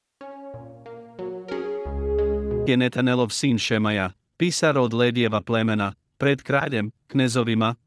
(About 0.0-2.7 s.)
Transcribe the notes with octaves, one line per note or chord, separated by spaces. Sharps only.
C#4
A#2
A#3
F#3
A#4
C#4 G#4
C#2
G#3
B2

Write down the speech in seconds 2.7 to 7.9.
je Netanelov sin Šemaja, pisar od Ledijeva plemena, pred kraljem, knezovima,